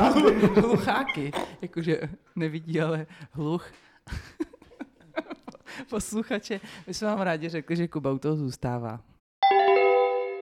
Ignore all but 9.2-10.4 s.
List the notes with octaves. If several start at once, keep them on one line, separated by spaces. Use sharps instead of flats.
G5
G4
F5
G4
B4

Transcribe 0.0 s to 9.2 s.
Hlucháky. Jakože nevidí, ale hluch. posluchače. My jsme vám rádi řekli, že Kuba u toho zůstává.